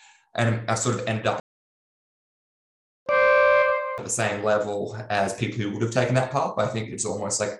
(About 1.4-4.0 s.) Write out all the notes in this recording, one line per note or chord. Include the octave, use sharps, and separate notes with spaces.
C5 D5